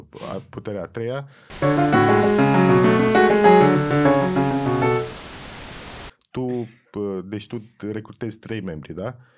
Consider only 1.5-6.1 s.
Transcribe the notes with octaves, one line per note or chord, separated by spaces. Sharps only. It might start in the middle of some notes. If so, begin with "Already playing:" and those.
D3 C#5
D3 F4
A2 F#4
G#3
G#3
C#3
F#3
B2
A3
A3
G#3 F#4
G#3
F#3 G#4
D3
D3
D3
C#3 C#5
F#3
C#3
C#3
B2
B2 A4